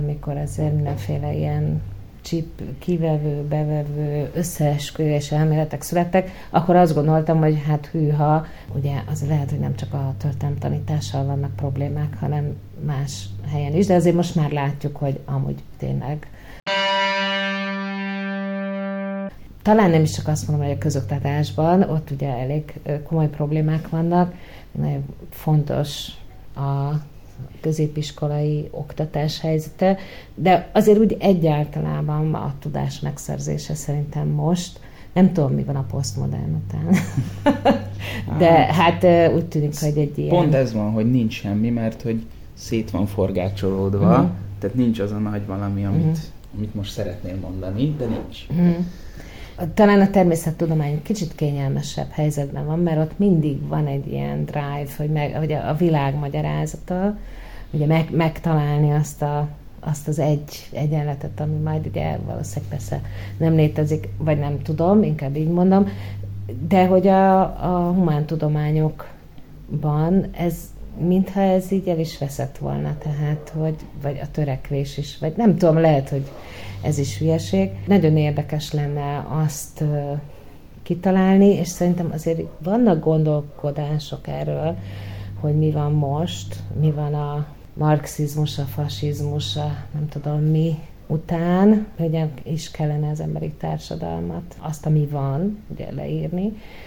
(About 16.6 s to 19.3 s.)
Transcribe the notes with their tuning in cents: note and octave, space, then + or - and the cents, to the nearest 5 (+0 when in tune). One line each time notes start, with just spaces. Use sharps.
G3 +0 B5 -25